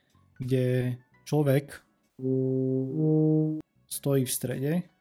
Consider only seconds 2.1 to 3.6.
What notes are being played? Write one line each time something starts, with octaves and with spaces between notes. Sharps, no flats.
C3
D#3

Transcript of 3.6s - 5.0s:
stojí v strede